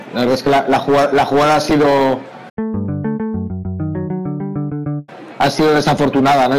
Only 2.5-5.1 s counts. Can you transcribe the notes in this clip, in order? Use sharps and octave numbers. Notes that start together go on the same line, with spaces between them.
A3
G2
D3
A3
A3
F#2
F#2
F#2
D#3
F#3
F#3
D3
G3
D3
D3
D3